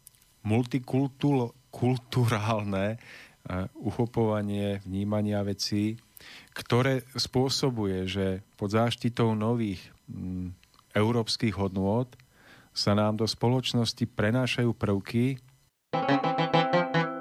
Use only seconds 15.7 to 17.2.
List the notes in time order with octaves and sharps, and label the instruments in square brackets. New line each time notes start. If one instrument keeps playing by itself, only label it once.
[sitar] E3 [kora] C4
[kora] C#4
[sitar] C#3
[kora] C4
[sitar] E3 [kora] C4
[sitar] E3
[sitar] E3 [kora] C4
[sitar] F3
E3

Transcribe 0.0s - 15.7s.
multikulturálne e, uchopovanie vnímania vecí, ktoré spôsobuje, že pod záštitou nových m, európskych hodnôt sa nám do spoločnosti prenášajú prvky,